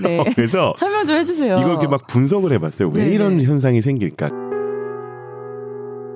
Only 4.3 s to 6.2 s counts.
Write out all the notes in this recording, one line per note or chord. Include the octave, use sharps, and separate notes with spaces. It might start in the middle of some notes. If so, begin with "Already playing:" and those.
Already playing: B2 G4
G#4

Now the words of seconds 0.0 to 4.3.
네. 그래서 설명 좀 해주세요. 이걸 이렇게 막 분석을 해봤어요. 왜 네네. 이런 현상이 생길까?